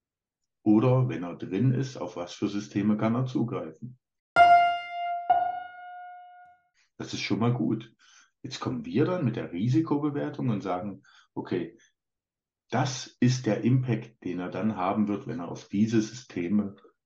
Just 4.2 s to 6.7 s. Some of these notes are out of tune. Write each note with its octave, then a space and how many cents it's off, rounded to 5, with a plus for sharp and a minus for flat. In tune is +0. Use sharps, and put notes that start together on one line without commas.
F5 -5
F5 +45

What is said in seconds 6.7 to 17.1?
Das ist schon mal gut. Jetzt kommen wir dann mit der Risikobewertung und sagen, okay, das ist der Impact, den er dann haben wird, wenn er auf diese Systeme